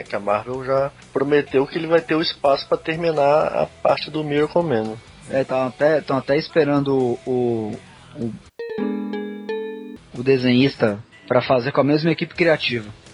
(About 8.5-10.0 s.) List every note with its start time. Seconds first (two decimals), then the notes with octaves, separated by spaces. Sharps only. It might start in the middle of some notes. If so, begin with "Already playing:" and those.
8.59 A#4
8.70 A4
8.78 G#3 B3 D4 G#4
9.13 G#4
9.49 A4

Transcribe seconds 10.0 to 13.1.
o- desenhista para fazer com a mesma equipe criativa.